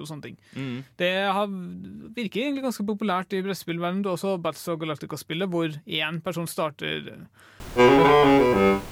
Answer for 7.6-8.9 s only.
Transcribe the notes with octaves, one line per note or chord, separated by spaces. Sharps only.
B2
C#3
E3
C#3
D3
C#3
B2
G2